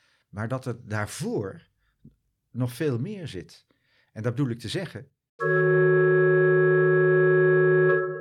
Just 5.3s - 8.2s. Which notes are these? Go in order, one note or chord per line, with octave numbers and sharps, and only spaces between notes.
D#3 F#4 A4 C#5